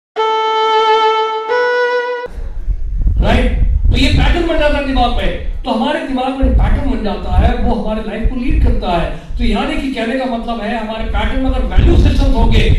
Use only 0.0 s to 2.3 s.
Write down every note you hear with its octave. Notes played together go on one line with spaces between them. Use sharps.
A4
B4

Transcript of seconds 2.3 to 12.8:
राइट तो ये पैटर्न बन जाता है दिमाग में तो हमारे दिमाग में पैटर्न बन जाता है, वो हमारे लाइफ को लीड करता है। तो यानी कि कहने का मतलब है, हमारे पैटर्न में अगर वैल्यू सिस्टम होंगे,